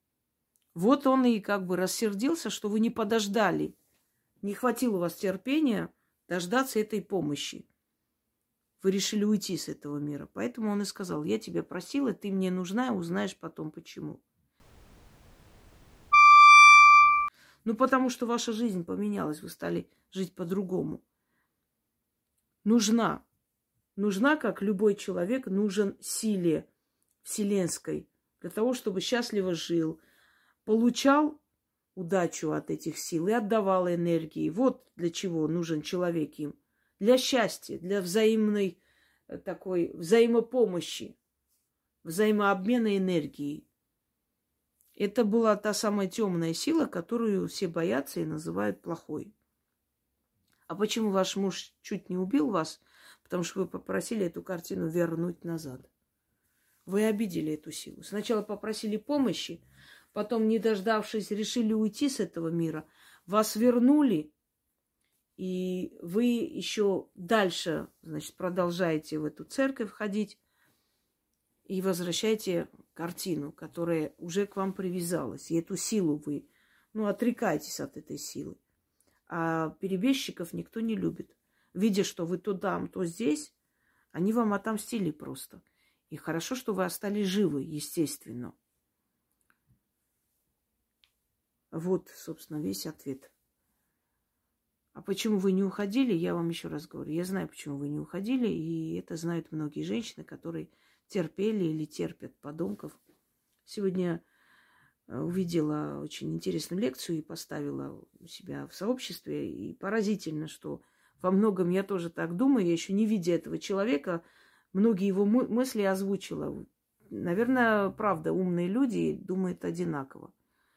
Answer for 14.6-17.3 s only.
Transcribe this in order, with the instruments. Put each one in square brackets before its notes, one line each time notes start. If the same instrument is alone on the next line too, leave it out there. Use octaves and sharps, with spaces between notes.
[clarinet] D6